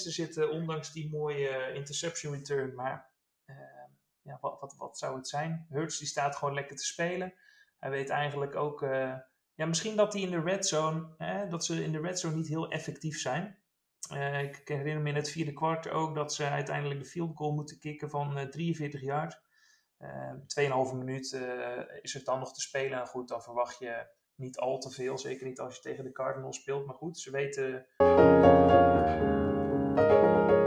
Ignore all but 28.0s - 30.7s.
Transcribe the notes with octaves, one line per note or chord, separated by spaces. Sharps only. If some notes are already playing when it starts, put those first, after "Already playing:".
Already playing: F2 G#4 C#5
C#3 F3 A#4 D#5
F2 C#5 F5
C#3 F3 C#5 F5
D#2
C#3 G#3
D#2
C#3 G#3
G#2 A#4 D#5
G#4 C#5
F3 G#3 A#4
A#4
G#4 C#5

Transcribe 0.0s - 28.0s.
te zitten, ondanks die mooie eh, interception return. Maar ja, wat, wat, wat zou het zijn? Hurts die staat gewoon lekker te spelen. Hij weet eigenlijk ook... ja, misschien dat hij in de red zone... Dat ze in de red zone niet heel effectief zijn. Ik herinner me in het vierde kwart ook dat ze uiteindelijk de field goal moeten kicken van eh, 43 yard. Eh, 2,5 minuut eh, is het dan nog te spelen. En goed, dan verwacht je niet al te veel. Zeker niet als je tegen de Cardinals speelt. Maar goed, ze weten